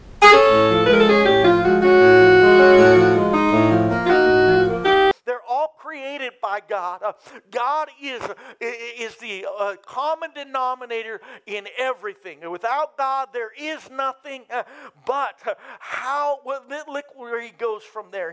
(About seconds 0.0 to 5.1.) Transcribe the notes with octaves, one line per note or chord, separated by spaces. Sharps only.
G#4
C#4 A4
A2
F3
B4
G#3 A#4
A4
C#4 G#4
A2 G4
F3 F4
G#3 F#4
C#4 F#4
A2
F3
G#3
C#4
A2
F3
G#3
D#4
A2
F3
A#3
F4
D#4 F#4
A2
F3
A#3
D#4 G4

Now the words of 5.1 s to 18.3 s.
They're all created by God. Uh, God is, is the uh, common denominator in everything. Without God, there is nothing. Uh, but how, well, look where he goes from there.